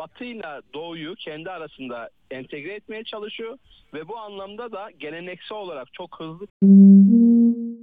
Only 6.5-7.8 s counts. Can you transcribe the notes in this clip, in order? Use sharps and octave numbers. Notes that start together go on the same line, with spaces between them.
G3
A#3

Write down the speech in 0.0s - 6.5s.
batıyla doğuyu kendi arasında entegre etmeye çalışıyor ve bu anlamda da geleneksel olarak çok hızlı